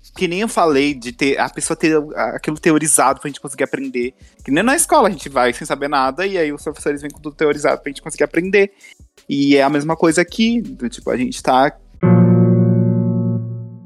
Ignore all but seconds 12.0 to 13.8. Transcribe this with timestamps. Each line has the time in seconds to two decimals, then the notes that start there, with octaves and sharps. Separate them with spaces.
12.03 A#2 F3 F#3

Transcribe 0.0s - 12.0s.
Que nem eu falei, de ter a pessoa ter aquilo teorizado pra gente conseguir aprender. Que nem na escola a gente vai sem saber nada, e aí os professores vêm com tudo teorizado pra gente conseguir aprender. E é a mesma coisa aqui, tipo, a gente tá.